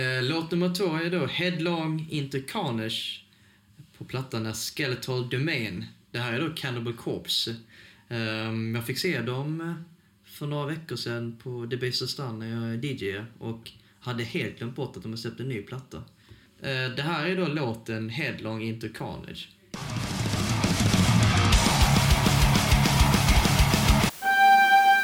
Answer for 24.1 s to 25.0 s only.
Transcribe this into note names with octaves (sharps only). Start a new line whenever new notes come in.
G5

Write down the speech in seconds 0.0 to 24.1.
Eh, låt nummer två är då Headlong Into Carnage på plattan är Skeletal Domain. Det här är då Cannibal Corpse. Ehm, jag fick se dem för några veckor sedan på The Base of Stan när jag DJ och hade helt glömt bort att de har släppt en ny platta. Eh, det här är då låten Headlong Into Carnage.